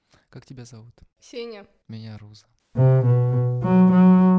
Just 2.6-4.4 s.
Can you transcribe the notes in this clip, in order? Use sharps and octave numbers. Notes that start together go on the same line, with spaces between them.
C3
B2
F#3
F#3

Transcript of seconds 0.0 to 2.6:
Как тебя зовут? Сеня, Меня Руза.